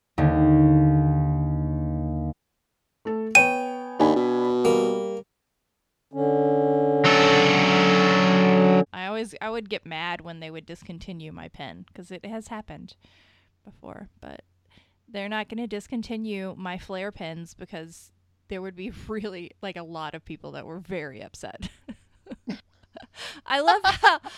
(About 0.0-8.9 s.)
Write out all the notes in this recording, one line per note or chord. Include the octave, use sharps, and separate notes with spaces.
D#2 D3
A3 A4
B3 C#5 G5 G#5 D#7
D#2 D4 G#5 B5
B2
G3 A#3
D3 C#4
F#3 A4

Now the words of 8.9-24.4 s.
I always I would get mad when they would discontinue my pen because it has happened before, but they're not going to discontinue my Flair pens because there would be really like a lot of people that were very upset. I love how